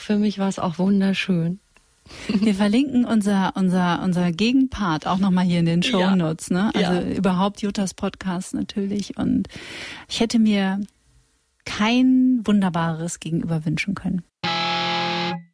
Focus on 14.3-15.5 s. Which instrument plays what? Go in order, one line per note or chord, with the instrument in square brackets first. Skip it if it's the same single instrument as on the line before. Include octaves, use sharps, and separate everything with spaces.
[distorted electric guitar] F3 E5 [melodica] G#5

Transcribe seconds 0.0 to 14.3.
Für mich war es auch wunderschön. Wir verlinken unser, unser, unser Gegenpart auch nochmal hier in den Show Ja. Notes, ne? Also Ja. überhaupt Juttas Podcast natürlich. Und ich hätte mir kein wunderbareres gegenüber wünschen können.